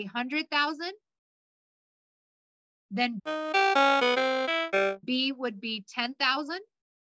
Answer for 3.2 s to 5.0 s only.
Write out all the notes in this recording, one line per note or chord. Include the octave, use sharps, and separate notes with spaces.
D#4
G4
C#4
B3
C4
E4
G3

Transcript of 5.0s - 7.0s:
B would be 10,000